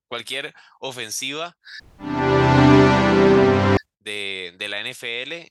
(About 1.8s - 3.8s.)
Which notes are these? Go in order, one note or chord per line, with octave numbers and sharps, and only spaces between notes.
E2 C3 G3 D4
G2 D3 G3 C4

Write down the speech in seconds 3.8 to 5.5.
de, de, la NFL.